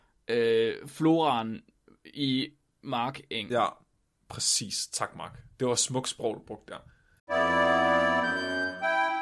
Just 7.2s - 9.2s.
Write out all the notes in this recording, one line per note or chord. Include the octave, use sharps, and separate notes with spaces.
F2 B3 E4 D5
F#2 G6
E4 G5